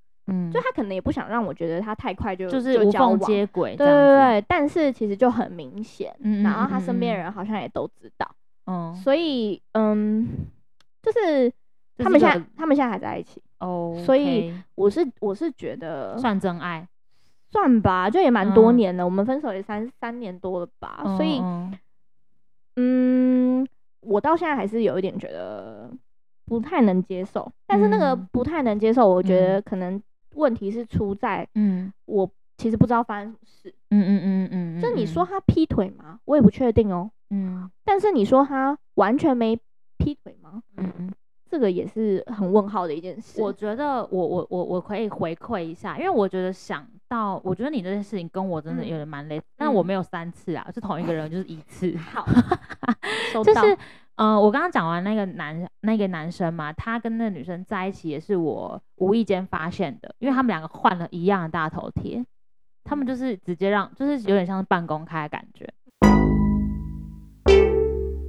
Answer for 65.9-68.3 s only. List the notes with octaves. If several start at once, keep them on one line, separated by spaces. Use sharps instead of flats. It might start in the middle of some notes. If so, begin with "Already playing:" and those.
G#1 D2 D#3 G#3 B5 B6
C#2 G4 A4